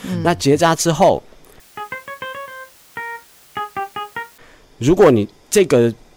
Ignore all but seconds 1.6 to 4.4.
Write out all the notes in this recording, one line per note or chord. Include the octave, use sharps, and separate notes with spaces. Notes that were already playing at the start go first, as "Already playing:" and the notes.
G#4
C5
C#5
C5
C#5
C5
A#4
G#4
G4
G#4
A#4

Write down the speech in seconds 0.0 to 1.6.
嗯，那结扎之后，